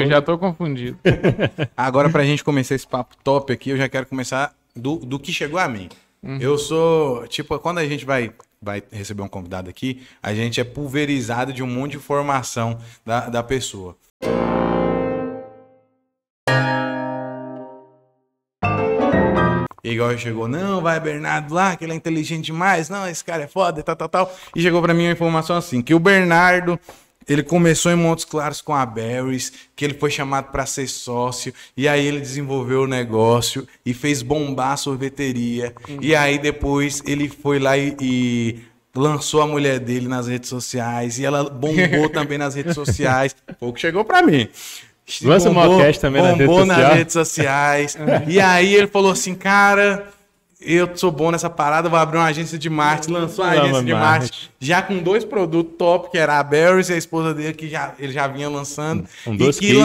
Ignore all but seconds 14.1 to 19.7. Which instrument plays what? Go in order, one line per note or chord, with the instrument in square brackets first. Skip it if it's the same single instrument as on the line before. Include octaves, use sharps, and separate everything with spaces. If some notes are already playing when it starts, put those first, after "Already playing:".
[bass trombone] A#1 [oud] F2 A2 D#3 [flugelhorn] C4 [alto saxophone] C5
[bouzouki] C3 D#4 G#5
[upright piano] G#1 F5 D6 E7
C4 A4 C5
B3 C#4 D4 C#5 F#5 A5
E1 C2 F3 C4 E5 A#6
F2 B2 D6 D#6 G6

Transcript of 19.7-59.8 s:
Igual chegou, não, vai Bernardo lá, que ele é inteligente demais, não, esse cara é foda, tal, tal, tal. E chegou pra mim uma informação assim, que o Bernardo, ele começou em Montes Claros com a Berries, que ele foi chamado para ser sócio, e aí ele desenvolveu o negócio e fez bombar a sorveteria. E aí depois ele foi lá e, e lançou a mulher dele nas redes sociais, e ela bombou também nas redes sociais. Foi o que chegou para mim. Lança uma orquestra também nas redes bombou nas sociais. redes sociais. e aí ele falou assim, cara, eu sou bom nessa parada, vou abrir uma agência de marketing, lançou a agência de marketing. já com dois produtos top, que era a Barry's e a esposa dele, que já, ele já vinha lançando, Um e que case, né?